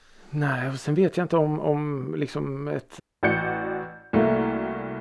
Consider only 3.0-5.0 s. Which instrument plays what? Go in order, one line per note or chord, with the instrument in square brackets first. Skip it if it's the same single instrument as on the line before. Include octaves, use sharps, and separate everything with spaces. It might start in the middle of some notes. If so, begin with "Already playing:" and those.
[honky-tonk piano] A1 F#4 D5 G6 C#7
C2 A3 A#3 F#4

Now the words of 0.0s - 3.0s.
Nej, och sen vet jag inte om, om liksom ett,